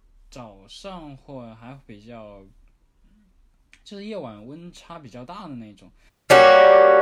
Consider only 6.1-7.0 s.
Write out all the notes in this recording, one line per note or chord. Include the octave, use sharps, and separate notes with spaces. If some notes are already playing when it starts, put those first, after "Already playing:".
G3 A#3 C#4 F#4